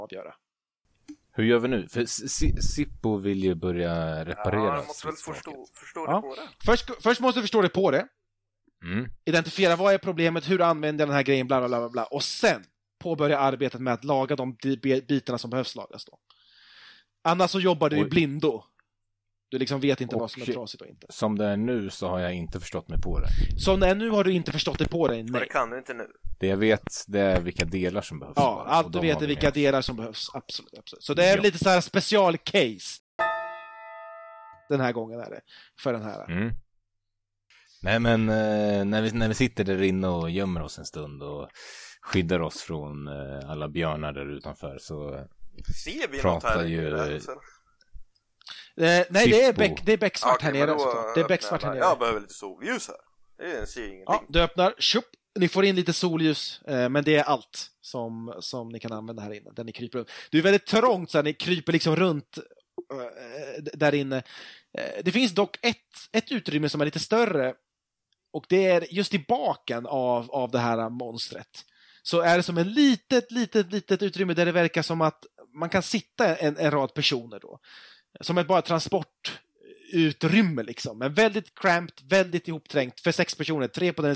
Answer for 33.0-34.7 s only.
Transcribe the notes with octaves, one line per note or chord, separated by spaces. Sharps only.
E5 A5 D#6 A6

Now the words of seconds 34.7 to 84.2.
den här gången är det, för den här. Mm. Nej men eh, när, vi, när vi sitter där inne och gömmer oss en stund och skyddar oss från eh, alla björnar där utanför så Ser vi något Pratar här ju- inne? Eh, nej, det är, beck, det är becksvart här nere. Det är becksvart här nere. Jag behöver lite solljus här. Det ser ingenting. Ja, du öppnar, tjup, ni får in lite solljus, eh, men det är allt som, som ni kan använda här inne, där ni kryper runt. Det är väldigt trångt, så här, ni kryper liksom runt eh, där inne. Eh, det finns dock ett, ett utrymme som är lite större, och det är just i baken av, av det här monstret. Så är det som en litet, litet, litet utrymme där det verkar som att man kan sitta en, en rad personer då. Som ett bara transportutrymme liksom. Men väldigt cramped, väldigt ihopträngt för sex personer. Tre på den